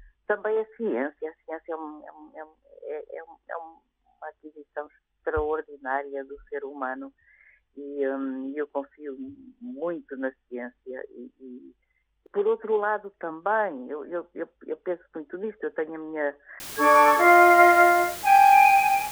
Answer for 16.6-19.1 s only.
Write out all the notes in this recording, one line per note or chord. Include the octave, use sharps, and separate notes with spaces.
D4 A4 C#6 G#6
F4 D#5
G5 G#5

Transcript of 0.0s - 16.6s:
Também a ciência, a ciência é, um, é, é, é, é uma aquisição extraordinária do ser humano e um, eu confio muito na ciência e, e por outro lado também eu, eu, eu, penso muito nisto eu tenho a minha